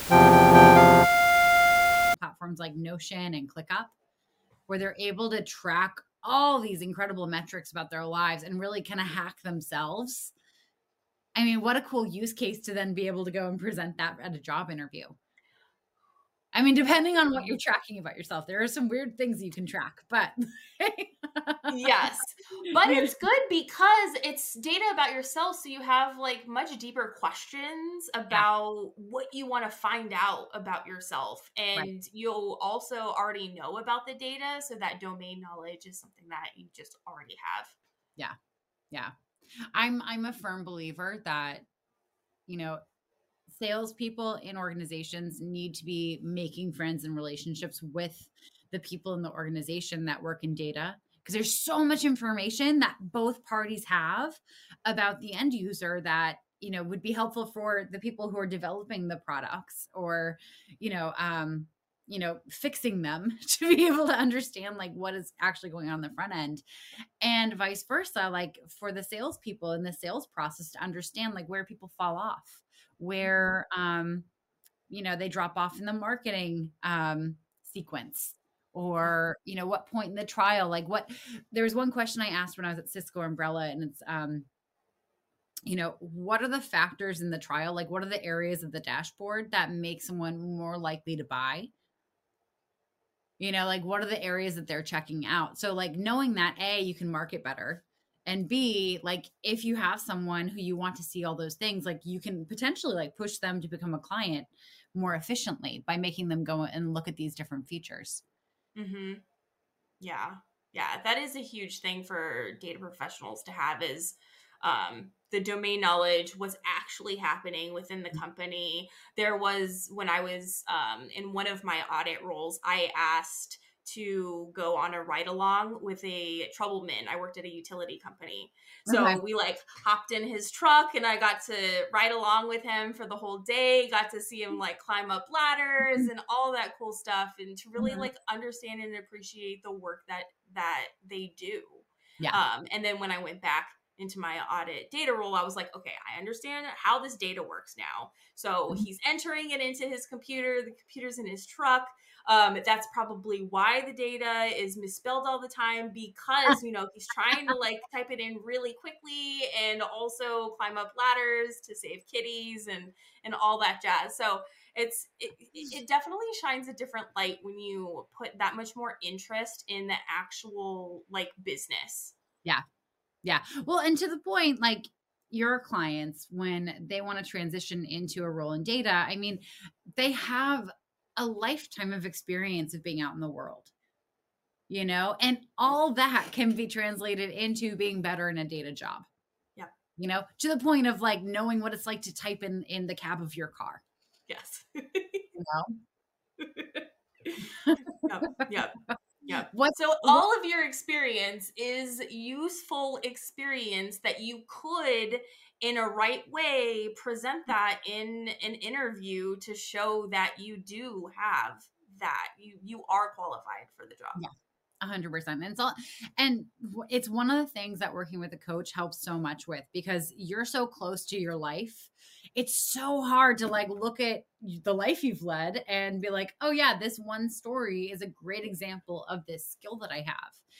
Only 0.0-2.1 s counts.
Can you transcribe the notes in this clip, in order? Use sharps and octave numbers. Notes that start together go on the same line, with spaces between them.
E2 C3 F3 G5
G5
G5
F5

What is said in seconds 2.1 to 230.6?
platforms like Notion and ClickUp, where they're able to track all these incredible metrics about their lives and really kind of hack themselves I mean, what a cool use case to then be able to go and present that at a job interview. I mean, depending on what you're tracking about yourself, there are some weird things you can track, but yes, but it's good because it's data about yourself. So you have like much deeper questions about yeah. what you want to find out about yourself. And right. you'll also already know about the data. So that domain knowledge is something that you just already have. Yeah. Yeah. I'm I'm a firm believer that you know salespeople in organizations need to be making friends and relationships with the people in the organization that work in data because there's so much information that both parties have about the end user that you know would be helpful for the people who are developing the products or you know um you know fixing them to be able to understand like what is actually going on, on the front end. And vice versa like for the salespeople in the sales process to understand like where people fall off where um you know they drop off in the marketing um sequence or you know what point in the trial like what there was one question i asked when i was at cisco umbrella and it's um you know what are the factors in the trial? Like what are the areas of the dashboard that make someone more likely to buy you know like what are the areas that they're checking out? So like knowing that a you can market better and b like if you have someone who you want to see all those things like you can potentially like push them to become a client more efficiently by making them go and look at these different features. Mm-hmm. Yeah. Yeah that is a huge thing for data professionals to have is um the domain knowledge was actually happening within the company. There was, when I was um, in one of my audit roles, I asked to go on a ride along with a troubleman. I worked at a utility company. So okay. we like hopped in his truck and I got to ride along with him for the whole day, got to see him like climb up ladders and all that cool stuff and to really mm-hmm. like understand and appreciate the work that that they do. Yeah. Um, and then when I went back into my audit data role, I was like, okay, I understand how this data works now. So mm-hmm. he's entering it into his computer, the computer's in his truck. Um, that's probably why the data is misspelled all the time because, you know, he's trying to like type it in really quickly and also climb up ladders to save kitties and, and all that jazz. So it's, it, it definitely shines a different light when you put that much more interest in the actual like business. Yeah, yeah. Well, and to the point, like your clients, when they want to transition into a role in data, I mean, they have a lifetime of experience of being out in the world, you know, and all that can be translated into being better in a data job. Yeah. You know, to the point of like knowing what it's like to type in in the cab of your car. Yes. you know? yep. Yep. Yeah. What so all of your experience is useful experience that you could in a right way present mm. that in an interview to show that you do have that you you are qualified for the job. Yeah hundred percent. And and it's one of the things that working with a coach helps so much with because you're so close to your life. It's so hard to like look at the life you've led and be like, oh yeah, this one story is a great example of this skill that I have.